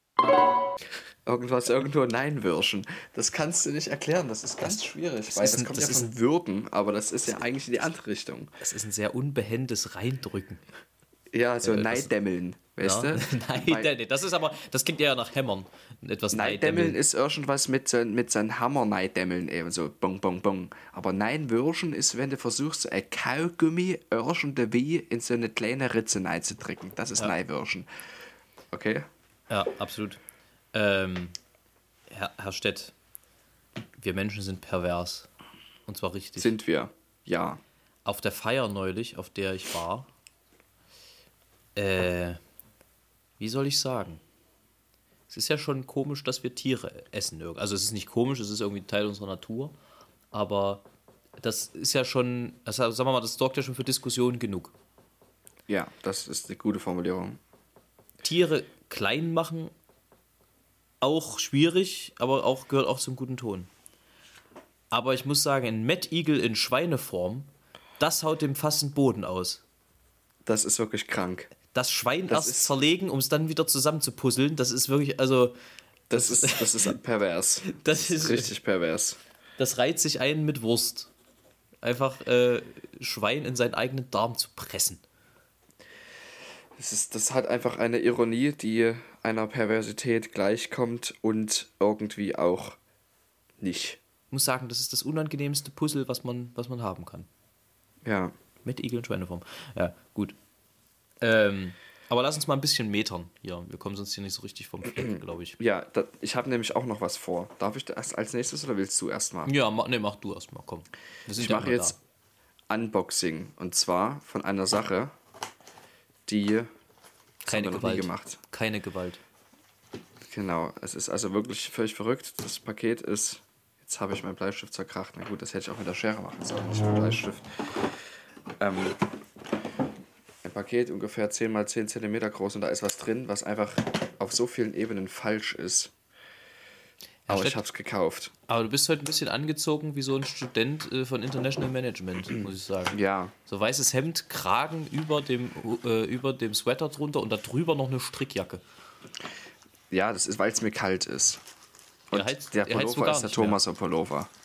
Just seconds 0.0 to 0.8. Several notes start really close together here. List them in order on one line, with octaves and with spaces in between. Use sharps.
C6 E5 C#5 F#5 B5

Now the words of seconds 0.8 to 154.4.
Irgendwas, irgendwo Neinwürschen. Das kannst du nicht erklären, das ist ganz schwierig, weil ist das ein- kommt das ja ist von Würgen, aber das ist ja eigentlich in die andere Richtung. Das ist ein sehr unbehendes Reindrücken. Ja, so Äh, das- Neidämmeln, weißt ja? du? Nein, Weil nee, das ist aber, das klingt eher nach Hämmern. Etwas Neidämmeln Neidämmeln. ist irgendwas mit so, mit so einem Hammer Neidämmeln eben so bong bong bong. Aber Neinwürschen ist, wenn du versuchst, so ein Kaugummi irgendwie in so eine kleine Ritze reinzudrücken. Das ist Ja. Neinwürschen. Okay? Ja, absolut. Ähm, Herr, Herr Stett, wir Menschen sind pervers. Und zwar richtig. Sind wir. Ja. auf der Feier neulich, auf der ich war, äh, wie soll ich sagen? Es ist ja schon komisch, dass wir Tiere essen. Also es ist nicht komisch, es ist irgendwie Teil unserer Natur, aber das ist ja schon, also sagen wir mal, das sorgt ja schon für Diskussionen genug. Ja, das ist eine gute Formulierung. Tiere klein machen, auch schwierig, aber auch gehört auch zum guten Ton. Aber ich muss sagen, ein Mad Eagle in Schweineform, das haut dem fast den Boden aus. Das ist wirklich krank. Das Schwein Das erst ist- zerlegen, um es dann wieder zusammenzupuzzeln, das ist wirklich, also, Das ist, das ist pervers. das ist, Richtig pervers. das reiht sich ein mit Wurst. Einfach äh, Schwein in seinen eigenen Darm zu pressen. Das, ist, das hat einfach eine Ironie, die einer Perversität gleichkommt und irgendwie auch nicht. Ich muss sagen, das ist das unangenehmste Puzzle, was man, was man haben kann. Ja. Mit Igel und Schweineform. Ja, gut. Ähm, aber lass uns mal ein bisschen metern hier. Wir kommen sonst hier nicht so richtig vom Fleck, glaube ich. Ja, da, ich habe nämlich auch noch was vor. Darf ich das als nächstes oder willst du erstmal? Ja, mach, nee, mach du erstmal, komm. Ich mache jetzt Unboxing und zwar von einer Sache, die keine Gewalt. gemacht. Keine Gewalt. Genau, es ist also wirklich völlig verrückt. Das Paket ist. Jetzt habe ich meinen Bleistift zerkracht. Na gut, das hätte ich auch mit der Schere machen sollen, nicht mit dem Bleistift. Ähm, ein Paket ungefähr 10 x 10 cm groß und da ist was drin, was einfach auf so vielen Ebenen falsch ist. Aber ich es gekauft. Aber du bist heute ein bisschen angezogen wie so ein Student äh, von International Management, muss ich sagen. Ja, So weißes Hemd, Kragen über dem, äh, über dem Sweater drunter und da drüber noch eine Strickjacke. ja, das ist, weil es mir kalt ist. Und Er heizt- der er Pullover ist der. Thomaser Pullover.